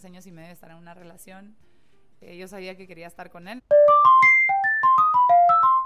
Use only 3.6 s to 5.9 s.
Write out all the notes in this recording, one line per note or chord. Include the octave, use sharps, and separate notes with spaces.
D5
D6
C6
C7
G5
A6
C6
D#6
B5
F5
E6
C6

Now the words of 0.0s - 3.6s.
años y medio de estar en una relación. Eh, yo sabía que quería estar con él,